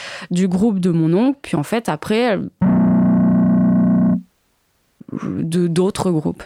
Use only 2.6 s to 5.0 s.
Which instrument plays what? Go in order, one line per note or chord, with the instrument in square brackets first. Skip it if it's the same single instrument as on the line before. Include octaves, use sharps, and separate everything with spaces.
[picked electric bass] F#3 A3 B3